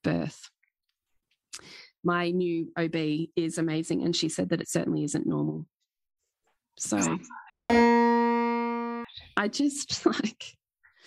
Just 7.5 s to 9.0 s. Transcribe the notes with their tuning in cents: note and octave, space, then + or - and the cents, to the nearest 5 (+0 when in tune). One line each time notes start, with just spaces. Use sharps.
A#3 +15